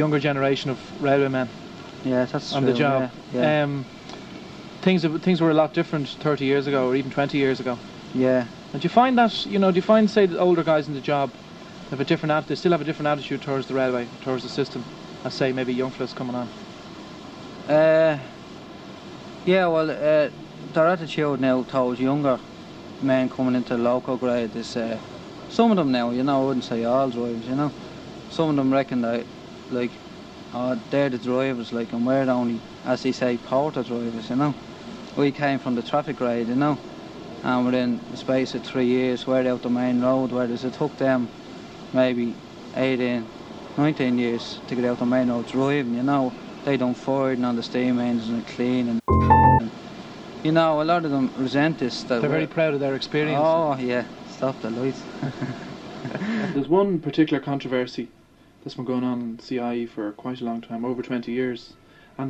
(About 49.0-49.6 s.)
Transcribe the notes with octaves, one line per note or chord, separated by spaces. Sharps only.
F1 C6
A5
C3 A5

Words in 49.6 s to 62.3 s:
and you know, a lot of them resent this. That They're very proud of their experience. Oh yeah, stop the lights. There's one particular controversy that's been going on in CIE for quite a long time, over 20 years, and